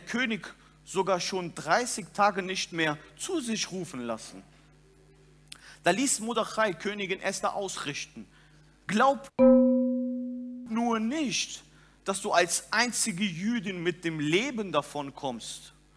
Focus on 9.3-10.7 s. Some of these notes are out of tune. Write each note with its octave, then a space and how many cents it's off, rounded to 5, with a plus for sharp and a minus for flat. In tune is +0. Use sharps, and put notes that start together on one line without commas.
B3 +0 C5 +0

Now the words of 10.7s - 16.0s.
nur nicht, dass du als einzige Jüdin mit dem Leben davon kommst,